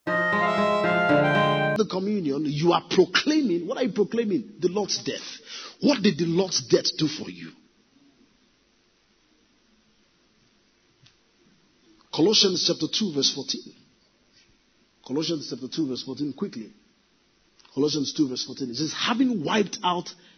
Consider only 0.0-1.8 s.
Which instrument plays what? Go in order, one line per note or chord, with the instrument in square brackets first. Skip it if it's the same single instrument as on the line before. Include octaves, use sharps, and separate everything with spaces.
[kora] F3 [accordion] D#5
[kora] G#3
[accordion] F5
E5
[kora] G#3
[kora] F3 [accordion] F5
[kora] D3
[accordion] G5
[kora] G#3